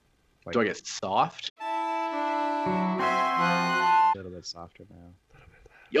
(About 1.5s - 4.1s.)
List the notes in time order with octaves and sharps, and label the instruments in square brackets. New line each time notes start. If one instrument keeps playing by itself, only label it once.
[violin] E4 [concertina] A5
[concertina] D4
[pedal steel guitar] F#3
[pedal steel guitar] C4 F#4 E5 [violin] C5 G#5 [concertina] C6
[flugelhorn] F3 [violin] D#6 F#6
[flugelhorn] A5